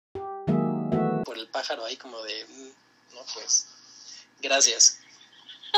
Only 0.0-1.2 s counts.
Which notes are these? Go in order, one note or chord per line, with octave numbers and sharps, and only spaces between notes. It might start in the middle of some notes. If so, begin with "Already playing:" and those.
G4
D#3 F#3 G#3 A#3 G#4 E5
E3 A3 B3 F#4 E5